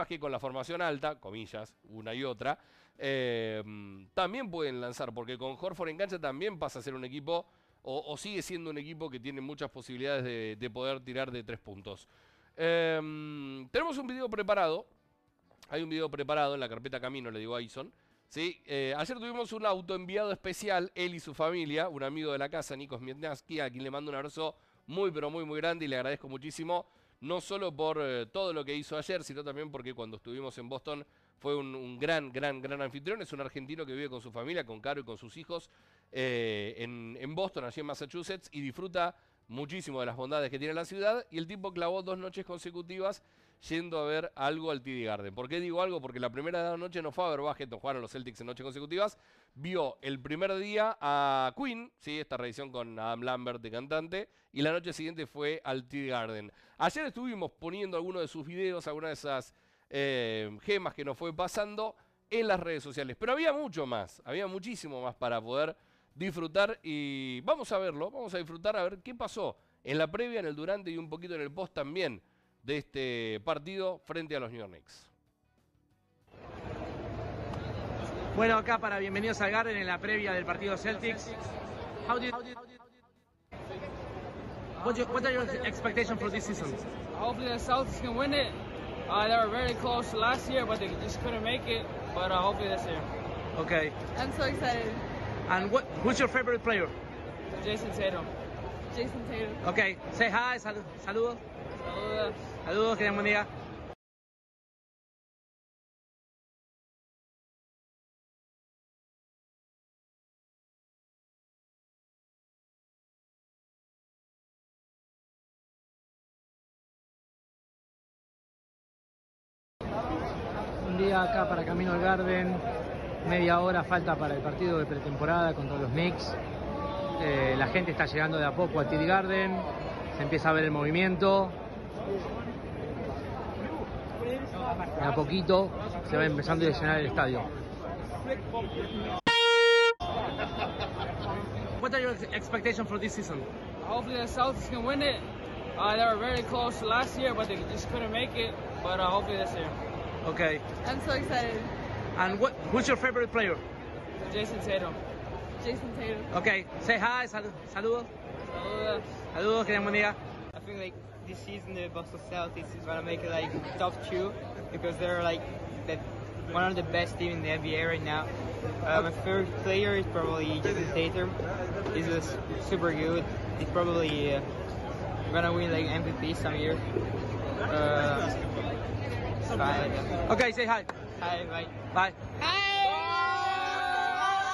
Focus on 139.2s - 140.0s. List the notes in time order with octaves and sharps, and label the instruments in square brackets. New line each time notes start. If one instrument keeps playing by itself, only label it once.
[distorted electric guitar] A#4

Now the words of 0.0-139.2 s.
es que con la formación alta, comillas, una y otra, eh, también pueden lanzar, porque con Horford en cancha también pasa a ser un equipo, o, sigue siendo un equipo que tiene muchas posibilidades de, poder tirar de tres puntos. Eh, tenemos un video preparado, hay un video preparado en la carpeta Camino, le digo a Ison. ¿sí? Eh, ayer tuvimos un autoenviado especial, él y su familia, un amigo de la casa, Nikos Mietnaski, a quien le mando un abrazo muy, pero muy, muy grande y le agradezco muchísimo no solo por eh, todo lo que hizo ayer, sino también porque cuando estuvimos en Boston fue un, gran, gran, gran anfitrión. Es un argentino que vive con su familia, con Caro y con sus hijos eh, en, en Boston, allí en Massachusetts, y disfruta muchísimo de las bondades que tiene la ciudad. Y el tipo clavó dos noches consecutivas yendo a ver algo al TD Garden. ¿Por qué digo algo? Porque la primera noche no fue a ver no jugaron los Celtics en noches consecutivas. Vio el primer día a Queen, ¿sí? esta reedición con Adam Lambert de cantante, y la noche siguiente fue al TD Garden. Ayer estuvimos poniendo algunos de sus videos, algunas de esas eh, gemas que nos fue pasando en las redes sociales. Pero había mucho más, había muchísimo más para poder disfrutar y vamos a verlo, vamos a disfrutar a ver qué pasó en la previa, en el durante y un poquito en el post también de este partido frente a los New York Knicks. Bueno, acá para bienvenidos al Garden en la previa del partido Celtics. How did, what, you, what are your expectations for this season? Hopefully the Celtics can win it. Uh, they were very close last year, but they just couldn't make it. But uh, hopefully this year. Okay. I'm so excited. And what, who's your favorite player? Jason Tatum. Jason Tatum. Okay, say hi, sal saludos. Saludos. Saludos, que tengan buen día. Un día acá para Camino al Garden, media hora falta para el partido de pretemporada contra los Knicks. Eh, la gente está llegando de a poco a TD Garden, se empieza a ver el movimiento. De a poquito se va empezando a llenar el estadio.